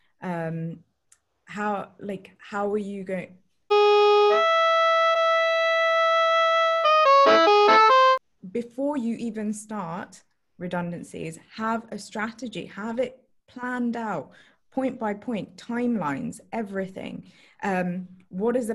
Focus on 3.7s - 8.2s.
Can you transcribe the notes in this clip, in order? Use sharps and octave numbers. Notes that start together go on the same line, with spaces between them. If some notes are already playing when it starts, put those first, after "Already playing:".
Already playing: G#4
E5
E5
D#5
C#5
A3 C#4 E4
G#4
C4 E4 A4
C5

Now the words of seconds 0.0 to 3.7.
Um, how like how are you going